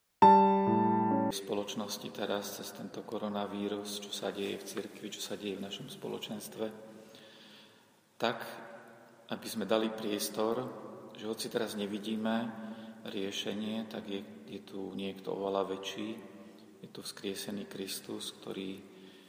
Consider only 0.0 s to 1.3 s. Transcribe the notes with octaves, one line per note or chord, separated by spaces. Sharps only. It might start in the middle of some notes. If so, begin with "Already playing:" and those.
G3 A5
A2
C#4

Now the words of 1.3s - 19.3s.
v spoločnosti teraz cez tento koronavírus, čo sa deje v cirkvi, čo sa deje v našom spoločenstve, tak, aby sme dali priestor, že hoci teraz nevidíme riešenie, tak je, je tu niekto oveľa väčší, je tu vzkriesený Kristus, ktorý